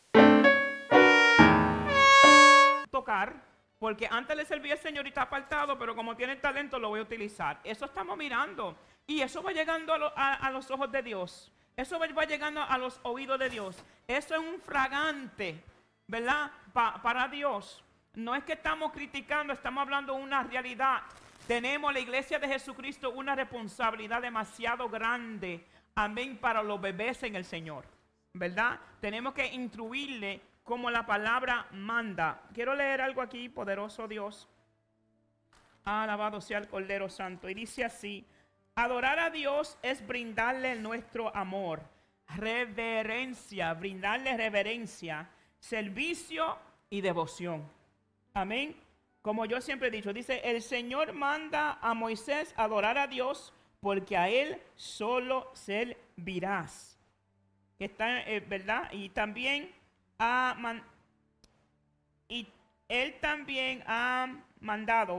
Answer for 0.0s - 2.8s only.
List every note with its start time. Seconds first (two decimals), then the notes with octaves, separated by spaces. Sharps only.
0.14 A3 C4 D4
0.44 C#5
0.91 D4 F#4 A#4 B4
1.38 E2 A2 D#3
1.88 C#5
2.23 D4